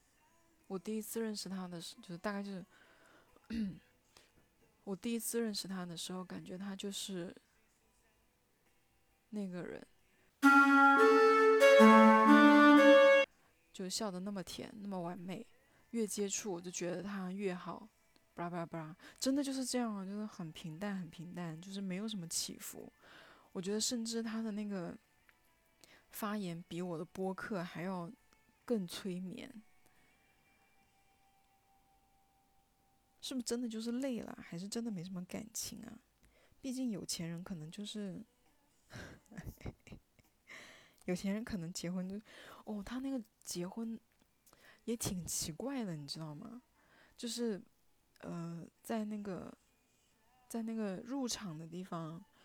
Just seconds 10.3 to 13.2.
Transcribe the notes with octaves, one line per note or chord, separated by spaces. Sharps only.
C#4
A4
C#5
A3
D4
C#5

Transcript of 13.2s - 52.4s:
就笑的那么甜，那么完美，越接触我就觉得他越好，巴拉巴拉巴拉，真的就是这样啊，就是很平淡，很平淡，就是没有什么起伏。我觉得甚至他的那个发言比我的播客还要更催眠，是不是真的就是累了，还是真的没什么感情啊？毕竟有钱人可能就是。有钱人可能结婚就，哦，他那个结婚也挺奇怪的，你知道吗？就是，呃，在那个，在那个入场的地方，